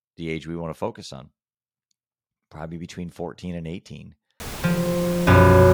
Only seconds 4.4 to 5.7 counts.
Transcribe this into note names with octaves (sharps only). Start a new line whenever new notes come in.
F3
B1 F#2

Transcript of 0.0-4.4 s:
the age we want to focus on? Probably between fourteen and eighteen,